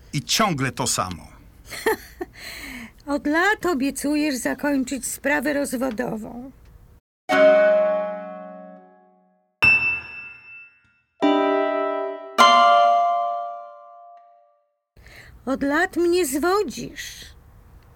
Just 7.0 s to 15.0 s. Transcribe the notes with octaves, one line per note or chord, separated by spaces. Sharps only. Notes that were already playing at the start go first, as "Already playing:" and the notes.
F#3 G#3 C#4 D#5 F#5
E7
D4 G4 D#5 E5 G5 B5
D5 F5 C6